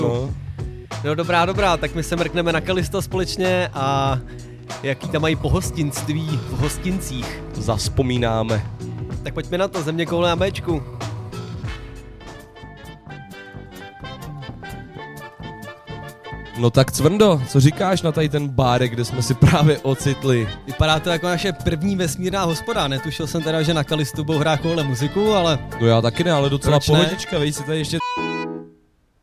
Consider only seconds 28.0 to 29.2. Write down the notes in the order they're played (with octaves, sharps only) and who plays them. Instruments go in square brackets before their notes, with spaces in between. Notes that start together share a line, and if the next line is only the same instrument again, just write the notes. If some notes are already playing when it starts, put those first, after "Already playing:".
Already playing: [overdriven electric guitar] B4
[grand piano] E3 B3 D#4 G#4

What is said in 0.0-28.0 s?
no, No, no, no. no dobrá, dobrá, tak my se mrkneme na Kalisto společně a jaký tam mají pohostinství v hostincích. Zaspomínáme. Tak pojďme na to, země koule na Bčku. No tak Cvrndo, co říkáš na tady ten bárek, kde jsme si právě ocitli? Vypadá to jako naše první vesmírná hospoda, netušil jsem teda, že na Kalistu budou hrát koule muziku, ale No já taky ne, ale docela Proč pohodička, víš, si tady ještě